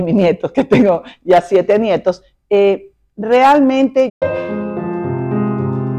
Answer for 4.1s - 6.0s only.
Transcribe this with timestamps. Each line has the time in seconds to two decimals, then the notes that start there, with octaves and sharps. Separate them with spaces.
4.22 F2 C5 D#5
4.49 G#3
4.77 F3
5.04 C3
5.31 G#3
5.59 C3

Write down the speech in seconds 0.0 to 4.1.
y mis nietos, que tengo ya siete nietos, eh, realmente